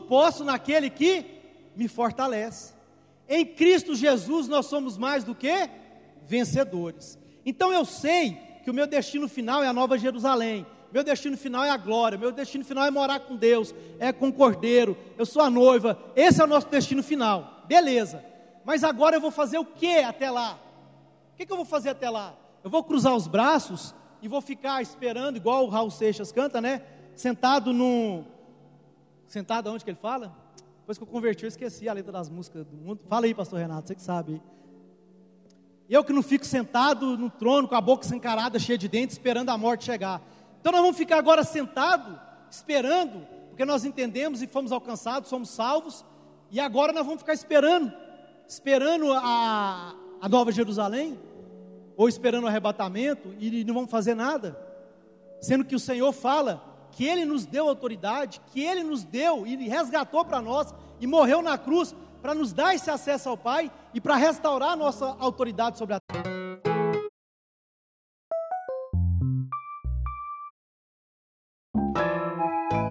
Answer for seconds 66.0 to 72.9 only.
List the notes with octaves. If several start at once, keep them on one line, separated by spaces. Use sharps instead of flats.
F#2 F3
F#3
E3 A3 G#4
G#4
E5
F#5
C5
F2
C3
D6
B1
D6
C#2 G5
E3 F3 D5 E6 G#6
E4 G#5
A1 B4 D#5 D7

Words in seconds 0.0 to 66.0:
posso naquele que me fortalece. Em Cristo Jesus nós somos mais do que vencedores. Então eu sei que o meu destino final é a Nova Jerusalém. Meu destino final é a glória, meu destino final é morar com Deus, é com o Cordeiro, eu sou a noiva, esse é o nosso destino final, beleza. Mas agora eu vou fazer o que até lá? O que, que eu vou fazer até lá? Eu vou cruzar os braços e vou ficar esperando, igual o Raul Seixas canta, né? Sentado no. Sentado onde que ele fala? Depois que eu converti, eu esqueci a letra das músicas do mundo. Fala aí, pastor Renato, você que sabe. Eu que não fico sentado no trono com a boca escancarada, cheia de dentes, esperando a morte chegar. Então nós vamos ficar agora sentado, esperando, porque nós entendemos e fomos alcançados, somos salvos, e agora nós vamos ficar esperando esperando a, a Nova Jerusalém, ou esperando o arrebatamento, e não vamos fazer nada, sendo que o Senhor fala que Ele nos deu autoridade, que Ele nos deu e resgatou para nós, e morreu na cruz para nos dar esse acesso ao Pai e para restaurar a nossa autoridade sobre a